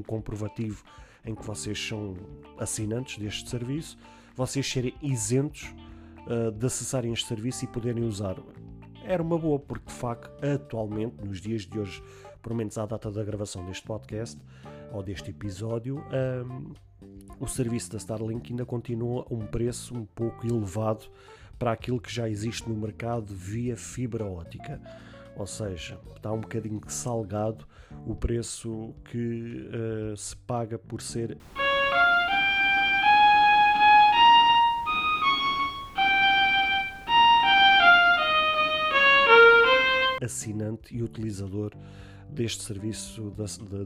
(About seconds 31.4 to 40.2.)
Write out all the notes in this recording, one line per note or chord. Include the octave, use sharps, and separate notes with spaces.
C#5
F5
G5
G#5
G#5
A#5
D#6
C#6
G5
A#5
G5
F5
D#5
D#5
C#5
A#4
C5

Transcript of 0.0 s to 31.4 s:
comprovativo em que vocês são assinantes deste serviço, vocês serem isentos uh, de acessarem este serviço e poderem usar era uma boa, porque de facto, atualmente, nos dias de hoje, pelo menos à data da gravação deste podcast ou deste episódio, um, o serviço da Starlink ainda continua a um preço um pouco elevado para aquilo que já existe no mercado via fibra ótica. Ou seja, está um bocadinho salgado o preço que uh, se paga por ser